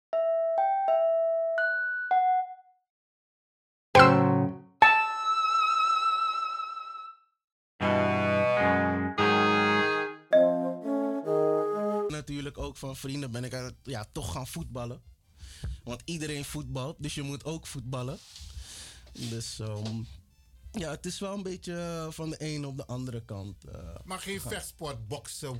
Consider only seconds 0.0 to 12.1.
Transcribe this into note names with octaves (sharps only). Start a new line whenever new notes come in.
E5
G5
E5
F#6
F#5
A2 C#3 F#3 C5 G5 C6 E6
A5 E6
G2 B2 E3
F#2 G#3
G#2 D#3 F#3 G#4
F3 C4 D#5
A3 C#4
D#3 G#4
G#3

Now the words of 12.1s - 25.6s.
natuurlijk ook van vrienden, ben ik ja, toch gaan voetballen. Want iedereen voetbalt, dus je moet ook voetballen. Dus ehm, ja, het is wel een beetje van de ene op de andere kant. eh, Maar geen vechtsport, boksen,